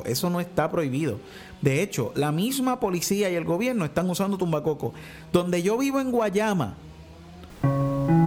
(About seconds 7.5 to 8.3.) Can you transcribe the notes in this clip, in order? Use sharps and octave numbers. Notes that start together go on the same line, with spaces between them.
C#3
E3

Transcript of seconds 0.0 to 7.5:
Eso no está prohibido. De hecho, la misma policía y el gobierno están usando tumbacoco. Donde yo vivo en Guayama,